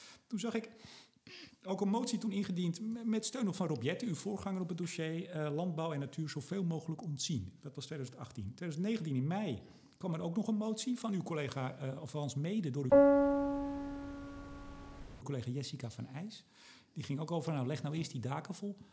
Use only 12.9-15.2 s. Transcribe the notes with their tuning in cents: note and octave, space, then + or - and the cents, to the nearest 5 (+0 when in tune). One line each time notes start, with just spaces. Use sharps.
C#4 +25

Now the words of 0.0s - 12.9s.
Toen zag ik ook een motie toen ingediend met steun van Rob Jetten, uw voorganger op het dossier eh, landbouw en natuur zoveel mogelijk ontzien. Dat was 2018. 2019 in mei kwam er ook nog een motie van uw collega, eh, of althans mede door uw